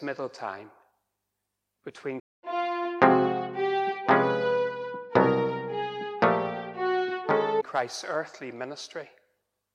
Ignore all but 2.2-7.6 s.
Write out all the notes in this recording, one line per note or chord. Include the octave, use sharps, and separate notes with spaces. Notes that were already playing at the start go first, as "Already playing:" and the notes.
F4
C3 F3 G#3 C4 F#4
G4
C3 F3 G#3 C#4 B4
C2 B2 F#3 B3 A#4
G#4
A#2 F3 A3 G4
F#4
D#3 G#3 C#4 A4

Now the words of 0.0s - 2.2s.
middle time between